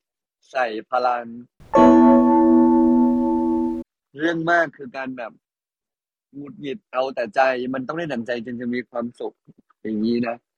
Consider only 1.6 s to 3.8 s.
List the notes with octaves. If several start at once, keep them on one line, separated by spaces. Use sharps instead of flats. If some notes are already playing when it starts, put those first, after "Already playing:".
B3 E4 C#5 A5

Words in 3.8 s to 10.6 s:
เรื่องมากคือการแบบหงุดหงิดเอาแต่ใจมันต้องได้ดั่งใจจึงจะมีความสุขอย่างนี้นะ